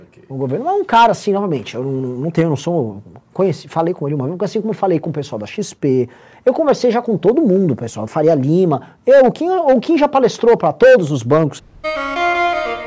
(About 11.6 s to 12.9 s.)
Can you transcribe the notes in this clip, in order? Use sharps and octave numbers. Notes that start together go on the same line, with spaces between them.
D#4
C#4
F4
F4
D#4
A#3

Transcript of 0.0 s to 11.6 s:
O governo é um cara assim, novamente. Eu não, não tenho, não sou. Conheci, falei com ele uma vez, assim como falei com o pessoal da XP. Eu conversei já com todo mundo, pessoal. Faria Lima. Eu, o Kim, o Kim já palestrou para todos os bancos.